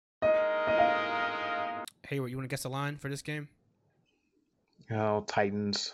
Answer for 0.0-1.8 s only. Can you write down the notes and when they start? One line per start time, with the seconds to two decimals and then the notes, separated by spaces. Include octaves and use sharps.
0.22 G#3 D#4 A#4 D#5
0.67 D#5
0.78 F5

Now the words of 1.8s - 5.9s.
Heyward, you want to guess the line for this game? Oh, Titans.